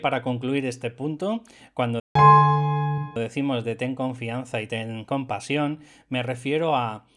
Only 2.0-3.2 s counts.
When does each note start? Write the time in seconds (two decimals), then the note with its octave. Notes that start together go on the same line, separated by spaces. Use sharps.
2.15 D3 G#5 C6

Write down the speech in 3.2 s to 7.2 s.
decimos de ten confianza y ten compasión, me refiero a